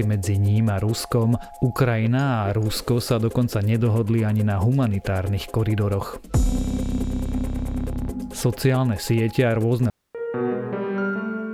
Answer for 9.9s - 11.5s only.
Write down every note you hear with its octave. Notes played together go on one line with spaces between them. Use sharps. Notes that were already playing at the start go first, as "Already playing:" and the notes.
A#4
B2
G#3
G3
F6
A3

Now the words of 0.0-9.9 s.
medzi ním a Ruskom. Ukrajina a Rusko sa dokonca nedohodli ani na humanitárnych koridoroch. Sociálne siete a rôzne